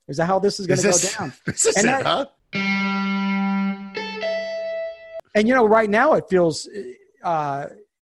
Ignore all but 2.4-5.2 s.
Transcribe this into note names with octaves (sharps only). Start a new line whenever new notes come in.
G3
A4
E5